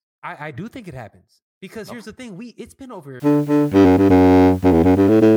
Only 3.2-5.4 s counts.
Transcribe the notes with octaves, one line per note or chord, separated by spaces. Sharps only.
D3
D3
G2
F#2
G2
F#2
F#2
E2
F#2
G2
A2
A2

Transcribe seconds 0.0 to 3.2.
Man, I, I do think it happens because here's the thing: we it's been over